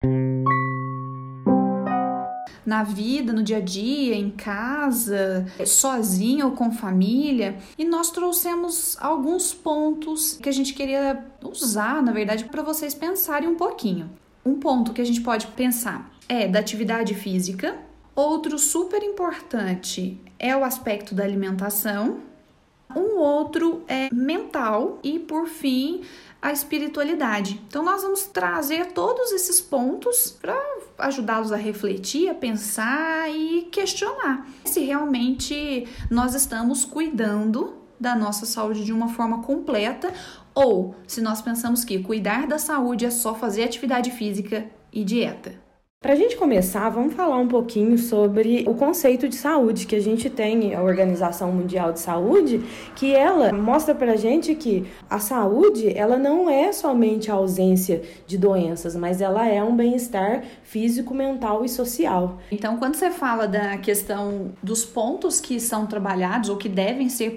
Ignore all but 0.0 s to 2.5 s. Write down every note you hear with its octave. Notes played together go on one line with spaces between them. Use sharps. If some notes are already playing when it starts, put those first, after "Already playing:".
C3
C#6 B6
G3 C4
D#5 F#5